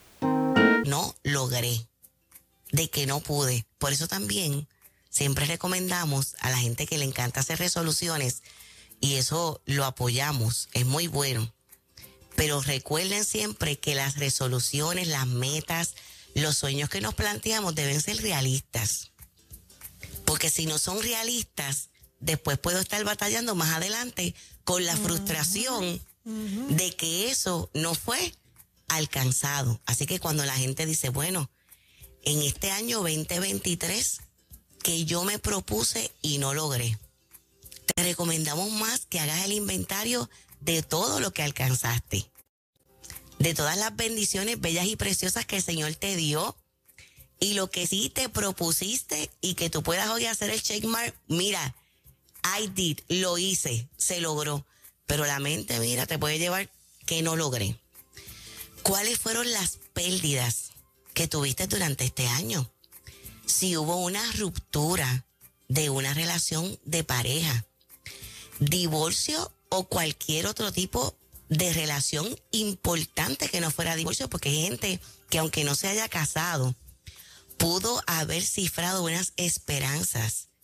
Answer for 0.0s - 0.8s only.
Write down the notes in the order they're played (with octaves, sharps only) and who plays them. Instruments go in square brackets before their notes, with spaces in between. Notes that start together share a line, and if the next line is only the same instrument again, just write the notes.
[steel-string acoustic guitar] D#3 [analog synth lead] C4
[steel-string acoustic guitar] A3 D#4 [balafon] A#3 E4 A4 [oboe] A#4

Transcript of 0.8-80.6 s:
no logré, de que no pude. Por eso también siempre recomendamos a la gente que le encanta hacer resoluciones y eso lo apoyamos, es muy bueno. Pero recuerden siempre que las resoluciones, las metas, los sueños que nos planteamos deben ser realistas. Porque si no son realistas, después puedo estar batallando más adelante con la frustración de que eso no fue alcanzado. Así que cuando la gente dice, bueno, en este año 2023 que yo me propuse y no logré, te recomendamos más que hagas el inventario de todo lo que alcanzaste de todas las bendiciones bellas y preciosas que el Señor te dio y lo que sí te propusiste y que tú puedas hoy hacer el checkmark, mira, I did, lo hice, se logró, pero la mente, mira, te puede llevar que no logré. ¿Cuáles fueron las pérdidas que tuviste durante este año? Si hubo una ruptura de una relación de pareja, divorcio o cualquier otro tipo de relación importante que no fuera divorcio, porque hay gente que aunque no se haya casado, pudo haber cifrado unas esperanzas